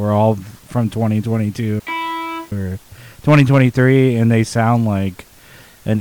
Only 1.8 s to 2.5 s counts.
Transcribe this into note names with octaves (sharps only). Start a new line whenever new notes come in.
E4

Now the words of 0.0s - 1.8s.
were all from 2022